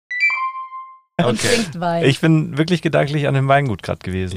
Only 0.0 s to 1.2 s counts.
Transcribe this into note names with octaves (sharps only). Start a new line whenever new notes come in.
B6
D7
C6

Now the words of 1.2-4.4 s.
Okay. trinkt Wein. Ich bin wirklich gedanklich an dem Weingut gerade gewesen.